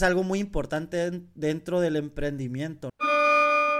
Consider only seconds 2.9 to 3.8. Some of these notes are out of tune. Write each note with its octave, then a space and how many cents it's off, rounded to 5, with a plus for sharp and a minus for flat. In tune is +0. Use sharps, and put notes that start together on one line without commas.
D4 +0 D#6 -40